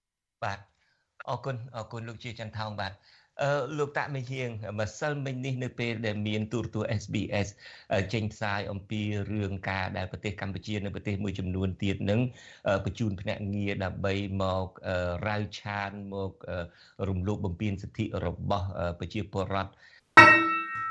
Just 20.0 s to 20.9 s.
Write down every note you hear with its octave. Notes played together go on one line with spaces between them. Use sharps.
E6 A#6 C#7 E7